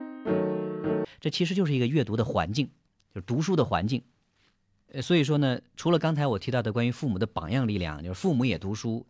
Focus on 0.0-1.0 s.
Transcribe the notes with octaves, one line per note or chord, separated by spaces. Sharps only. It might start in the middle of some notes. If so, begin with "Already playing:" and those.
Already playing: C4 D#4
D#3 F#3 A3
D#3 F#3 A3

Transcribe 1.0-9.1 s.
这其实就是一个阅读的环境，就是读书的环境。呃，所以说呢，除了刚才我提到的关于父母的榜样力量，就是父母也读书。